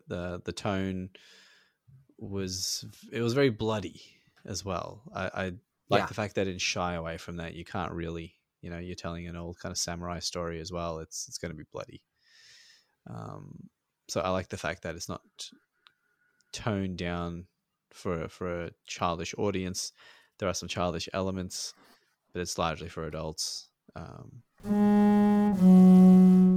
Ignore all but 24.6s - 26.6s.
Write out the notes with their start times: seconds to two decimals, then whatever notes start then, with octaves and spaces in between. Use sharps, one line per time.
24.68 G#3
25.56 F#3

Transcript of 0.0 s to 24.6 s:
The the tone was it was very bloody as well. I, I like yeah. the fact that didn't shy away from that. You can't really, you know, you're telling an old kind of samurai story as well. It's it's going to be bloody. Um, so I like the fact that it's not toned down for for a childish audience. There are some childish elements, but it's largely for adults, um,